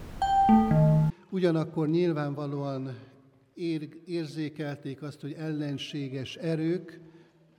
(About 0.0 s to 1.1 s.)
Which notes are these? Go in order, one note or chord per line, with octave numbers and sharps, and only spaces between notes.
G5
A3
D#3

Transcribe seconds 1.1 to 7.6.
Ugyanakkor nyilvánvalóan érzékelték azt, hogy ellenséges erők